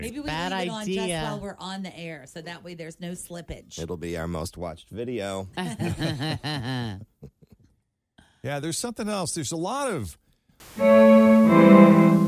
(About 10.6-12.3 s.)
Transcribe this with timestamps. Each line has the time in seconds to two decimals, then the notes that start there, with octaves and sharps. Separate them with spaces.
10.78 A3 C#5
11.48 E3 G3 G#3 C4 C5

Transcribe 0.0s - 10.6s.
Maybe we Bad leave it on just idea. while we're on the air, so that way there's no slippage. It'll be our most watched video. Yeah, there's something else. There's a lot of